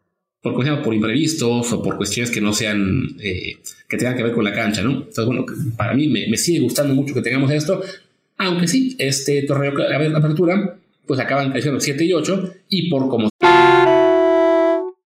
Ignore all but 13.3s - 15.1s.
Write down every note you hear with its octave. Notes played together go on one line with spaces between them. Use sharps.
F4 F#4 A5
E4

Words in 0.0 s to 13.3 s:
por, por imprevistos o por cuestiones que no sean, eh, que tengan que ver con la cancha, ¿no? Entonces, bueno, para mí me, sigue gustando mucho que tengamos esto, aunque sí, este torneo de apertura, pues acaban creciendo 7 y 8, y por como